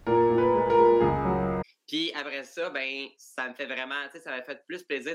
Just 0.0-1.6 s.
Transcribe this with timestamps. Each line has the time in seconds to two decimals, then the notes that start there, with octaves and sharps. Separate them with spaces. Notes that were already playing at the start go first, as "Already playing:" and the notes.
0.07 A#2 A#4
0.30 A#2
0.38 B4
0.54 G#3
0.70 A#4
0.77 G#3
1.00 C#2 G#4
1.25 F#3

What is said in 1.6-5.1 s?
Puis après ça, ben, ça me fait vraiment, tu sais, ça m'a fait plus plaisir